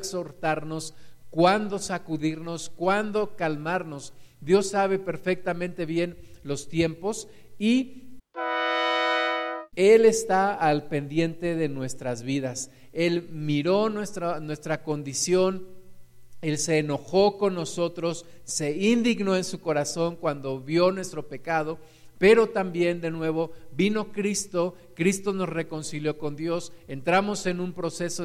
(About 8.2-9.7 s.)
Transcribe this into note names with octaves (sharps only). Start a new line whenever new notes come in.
E4 B4 D#5 F#5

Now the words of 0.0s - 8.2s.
exhortarnos, cuándo sacudirnos, cuándo calmarnos. Dios sabe perfectamente bien los tiempos y